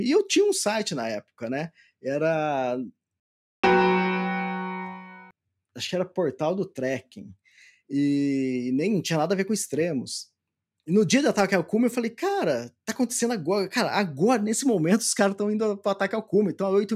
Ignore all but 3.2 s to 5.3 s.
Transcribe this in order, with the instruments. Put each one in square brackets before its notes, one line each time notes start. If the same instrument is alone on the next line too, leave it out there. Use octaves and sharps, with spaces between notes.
[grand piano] F#3 F#4 B4 G5 E7